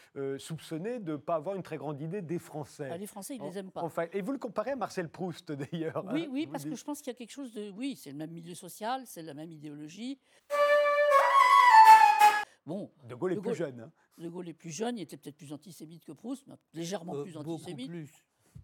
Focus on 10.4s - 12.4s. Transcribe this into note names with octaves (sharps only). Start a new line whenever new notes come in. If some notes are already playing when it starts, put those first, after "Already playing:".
D5
C#5
B5
C#6
B5
C#6
B5
A5
A5
G#5
G#5